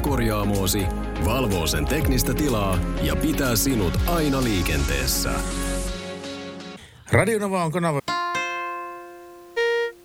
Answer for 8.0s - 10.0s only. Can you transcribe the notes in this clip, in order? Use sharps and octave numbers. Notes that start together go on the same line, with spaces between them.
F4
C5
A#4